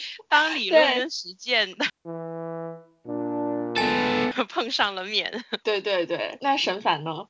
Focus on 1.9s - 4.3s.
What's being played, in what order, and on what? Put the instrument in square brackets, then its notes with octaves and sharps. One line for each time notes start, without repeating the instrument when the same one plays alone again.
[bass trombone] E3
[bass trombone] A#2 [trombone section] D4
[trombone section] C#2 D3 B4 [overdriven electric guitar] B3 A4 [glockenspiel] G#5 A6